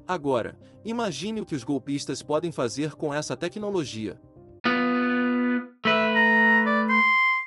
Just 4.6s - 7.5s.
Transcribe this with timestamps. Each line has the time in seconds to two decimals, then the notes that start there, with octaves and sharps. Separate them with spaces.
4.65 B3 F4
5.85 A3 B4 E5
6.15 A#5
6.66 D5
6.89 C6